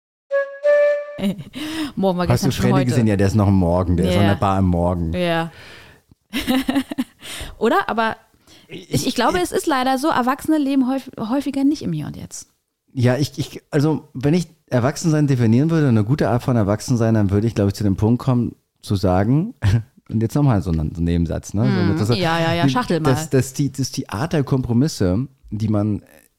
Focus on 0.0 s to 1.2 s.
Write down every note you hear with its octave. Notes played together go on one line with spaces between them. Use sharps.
C#5
D5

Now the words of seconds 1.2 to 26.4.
Morgen war Hast du Freddy gesehen? Ja, der ist noch im Morgen. Der yeah. ist an der Bar im Morgen. Ja. Oder? Aber ich, ich, glaube, es ist leider so, Erwachsene leben häufiger nicht im Hier und Jetzt. Ja, ich, ich, also wenn ich Erwachsensein definieren würde, eine gute Art von Erwachsensein, dann würde ich, glaube ich, zu dem Punkt kommen, zu sagen, und jetzt nochmal so einen Nebensatz, ne? Mm, so, ja, ja, ja, schachtel mal. Das, das, die, das ist die Art der Kompromisse, die man